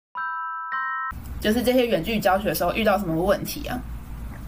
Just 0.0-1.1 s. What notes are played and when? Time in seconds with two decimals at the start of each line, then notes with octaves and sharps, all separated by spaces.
0.15 B5 E6 G6
0.72 C6 E6 G6 A#6